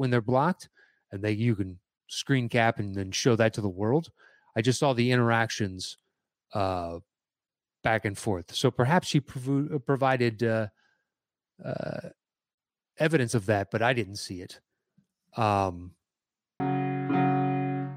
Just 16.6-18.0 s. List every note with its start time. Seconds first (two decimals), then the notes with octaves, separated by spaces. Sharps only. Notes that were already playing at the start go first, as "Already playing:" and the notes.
Already playing: C#3 F#3
17.09 C#3 F#3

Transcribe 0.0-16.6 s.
when they're blocked, and they you can screen cap and then show that to the world. I just saw the interactions uh, back and forth. So perhaps she prov- uh, provided uh, uh, evidence of that, but I didn't see it. Um,